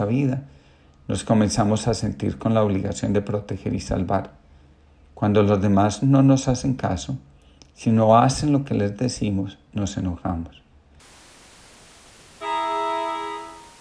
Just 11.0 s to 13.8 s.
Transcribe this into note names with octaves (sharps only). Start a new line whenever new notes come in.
E4 G#4 A#5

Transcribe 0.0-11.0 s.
vida, nos comenzamos a sentir con la obligación de proteger y salvar. Cuando los demás no nos hacen caso, si no hacen lo que les decimos, nos enojamos.